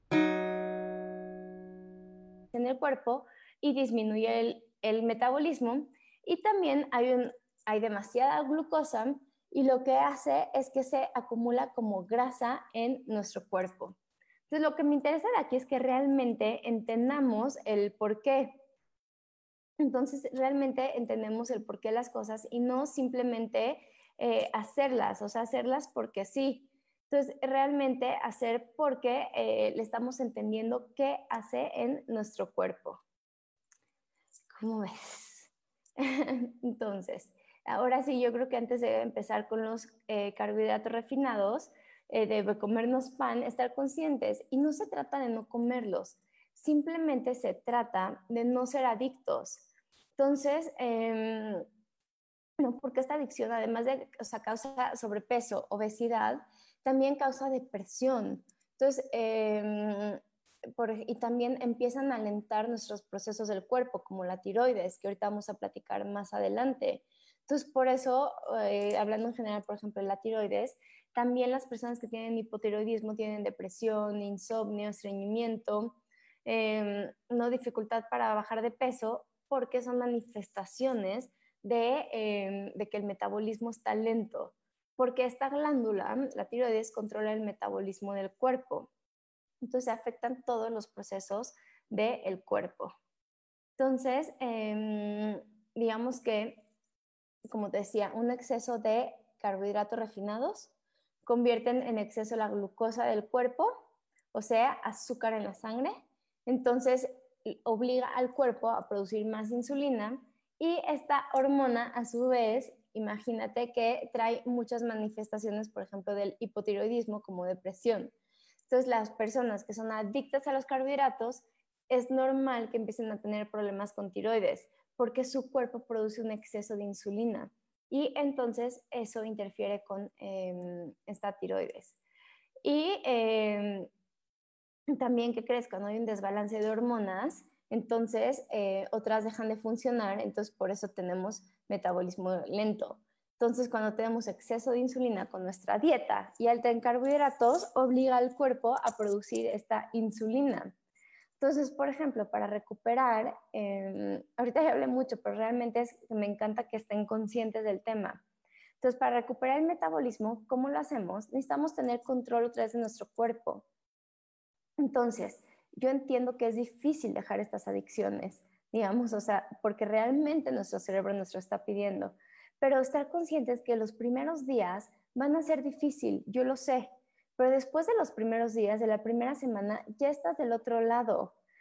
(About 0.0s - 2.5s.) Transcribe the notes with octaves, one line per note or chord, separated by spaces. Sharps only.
F#3 D#4